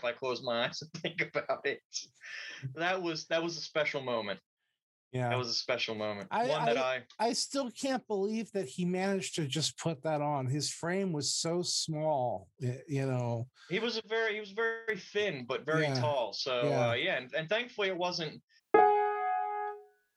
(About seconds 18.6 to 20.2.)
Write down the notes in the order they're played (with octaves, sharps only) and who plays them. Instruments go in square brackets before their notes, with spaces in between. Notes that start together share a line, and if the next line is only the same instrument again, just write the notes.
[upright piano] G#4 F#5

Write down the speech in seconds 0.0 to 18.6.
I close my eyes and think about it. That was that was a special moment. Yeah. That was a special moment. I- One that I, I still can't believe that he managed to just put that on. His frame was so small, you know. he was a very he was very thin but very Yeah. tall. So Yeah. uh, yeah, and, and thankfully it wasn't